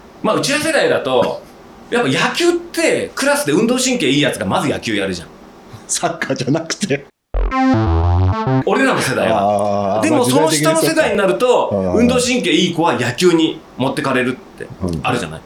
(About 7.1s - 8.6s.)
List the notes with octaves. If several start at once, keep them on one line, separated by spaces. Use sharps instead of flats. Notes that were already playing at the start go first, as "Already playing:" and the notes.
F1
C4
A2
E2
F2
F#2
A3
C3